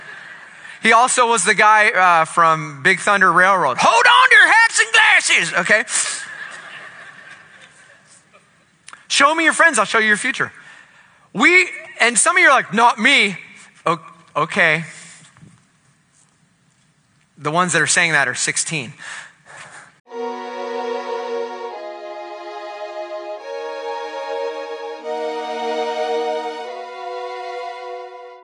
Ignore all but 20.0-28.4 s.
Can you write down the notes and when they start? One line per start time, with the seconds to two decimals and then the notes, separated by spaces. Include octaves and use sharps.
20.11 B3 F#4 A#4 C#5
21.76 F4 G#4 D#5
23.39 D#4 A#4 C#5 G#5
25.03 A#3 D#4 A#4 D#5 F#5
26.67 F#4 B4 F5